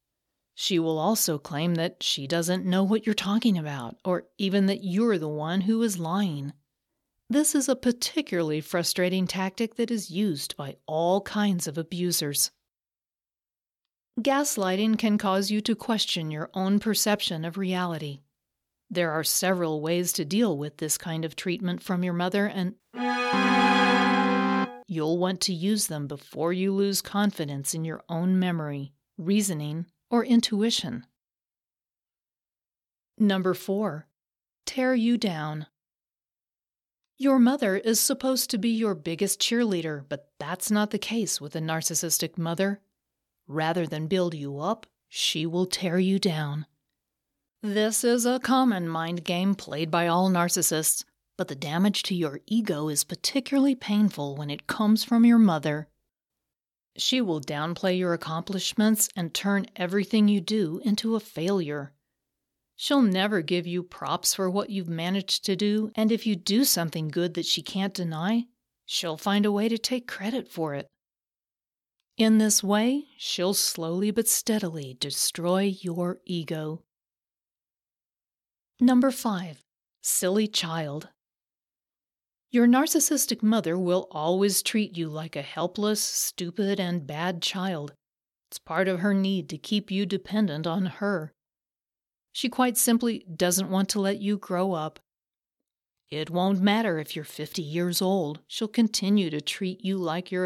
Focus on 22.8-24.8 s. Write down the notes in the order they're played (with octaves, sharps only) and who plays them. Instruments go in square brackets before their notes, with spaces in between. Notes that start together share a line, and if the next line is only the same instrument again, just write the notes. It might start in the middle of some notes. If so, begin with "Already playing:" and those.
[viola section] B3 G#5
[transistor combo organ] G3 C4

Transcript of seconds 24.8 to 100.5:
you'll want to use them before you lose confidence in your own memory, reasoning, or intuition. Number four, tear you down. Your mother is supposed to be your biggest cheerleader, but that's not the case with a narcissistic mother. Rather than build you up, she will tear you down. This is a common mind game played by all narcissists, but the damage to your ego is particularly painful when it comes from your mother. She will downplay your accomplishments and turn everything you do into a failure. She'll never give you props for what you've managed to do, and if you do something good that she can't deny, she'll find a way to take credit for it. In this way, she'll slowly but steadily destroy your ego. Number 5. Silly Child. Your narcissistic mother will always treat you like a helpless, stupid, and bad child. It's part of her need to keep you dependent on her. She quite simply doesn't want to let you grow up. It won't matter if you're 50 years old, she'll continue to treat you like you're